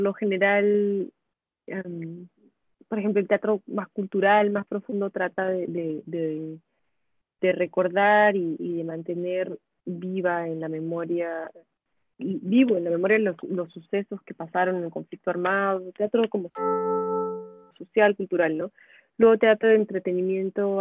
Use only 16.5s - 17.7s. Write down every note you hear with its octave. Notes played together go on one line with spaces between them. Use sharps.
F#3 C#4 A4 C5 A5 E6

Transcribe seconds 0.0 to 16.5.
lo general, em, por ejemplo, el teatro más cultural, más profundo, trata de, de, recordar y, de mantener viva en la memoria, vivo en la memoria los, los sucesos que pasaron en el conflicto armado, teatro como